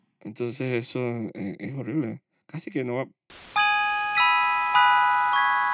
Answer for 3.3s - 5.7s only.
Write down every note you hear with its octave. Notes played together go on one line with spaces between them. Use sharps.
G#5 D#6 G#6 D#7 F#7
B5 E6 B6 D#7
G#5 B5 D#6 F#6 B6
C#6 G#6 B6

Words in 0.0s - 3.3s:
Entonces eso es, es horrible. Casi que no,